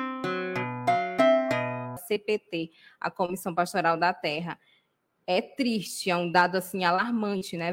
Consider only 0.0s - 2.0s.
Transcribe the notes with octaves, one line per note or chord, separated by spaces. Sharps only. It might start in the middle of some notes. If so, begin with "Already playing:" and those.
Already playing: C4
F#3
B2
F#3 F5
C4 E5
B2 D#5